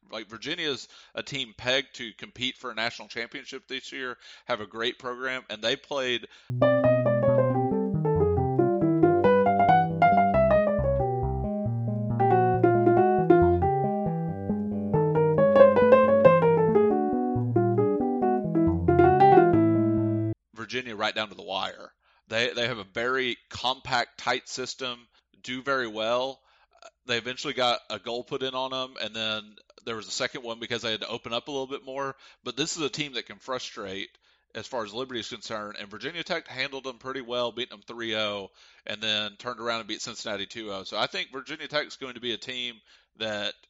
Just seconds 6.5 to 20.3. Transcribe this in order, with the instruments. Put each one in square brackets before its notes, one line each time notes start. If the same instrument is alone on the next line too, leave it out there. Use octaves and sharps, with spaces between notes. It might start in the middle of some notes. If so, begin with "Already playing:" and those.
Already playing: [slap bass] B2
[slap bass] C4 [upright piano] D5
[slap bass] B2 [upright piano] D#5
[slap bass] G#3 [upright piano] D5
[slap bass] B2 [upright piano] C#5
[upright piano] C5
[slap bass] C4 [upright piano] G4
[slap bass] G3 [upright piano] A4
[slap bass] D#3
[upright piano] A4
[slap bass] F2
[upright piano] G#4
[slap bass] C3 [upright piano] G4
[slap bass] G3 [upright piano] F4
[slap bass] D#3 [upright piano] E4
[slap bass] G2 [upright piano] F4
[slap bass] G3 [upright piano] B4
[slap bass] G2 [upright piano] F5
[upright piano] F5
[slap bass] E3 [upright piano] F#5
[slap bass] G2
[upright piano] F5
[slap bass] G3
[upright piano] F5
[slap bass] C2 [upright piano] E5
[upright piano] D#5
[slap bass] G#3
[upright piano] D5
[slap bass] C2
[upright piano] C#5
[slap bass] B2 [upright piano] G4
[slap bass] C2
G#3
A#2
G#3
A#2
[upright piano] G4
[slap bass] F3 [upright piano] F#4
[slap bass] A#2
[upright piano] F4
[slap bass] G#3
[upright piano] F4
[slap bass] G#3 [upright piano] F#4
[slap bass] E3
[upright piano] F4
[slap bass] F2
[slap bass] C#3 [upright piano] G4
[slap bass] G#3
E3
G2
G#3
G2
[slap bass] D#3 [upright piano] A4
[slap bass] G2 [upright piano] A#4
[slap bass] G#3 [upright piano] C#5
[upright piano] C#5
[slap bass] G2 [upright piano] C5
[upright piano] B4
[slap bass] A3
[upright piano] C5
[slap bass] G2 [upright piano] C#5
[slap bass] E3 [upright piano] C5
[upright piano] A#4
[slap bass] G2
[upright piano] A4
[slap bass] A3
[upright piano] G#4
[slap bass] D4 [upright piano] F#4
[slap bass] B3
A#2
[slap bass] G3 [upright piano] F4
[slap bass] D4 [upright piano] G#4
[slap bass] B3 [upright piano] G4
[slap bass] G#3 [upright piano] F#4
[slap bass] E3
[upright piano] E4
[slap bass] F2
[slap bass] C#3 [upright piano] F4
[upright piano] F4
F#4
[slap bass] G#3
[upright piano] G4
[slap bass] E3 [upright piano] F#4
[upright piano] F4
[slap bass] A2 [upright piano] E4
[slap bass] G#3
A2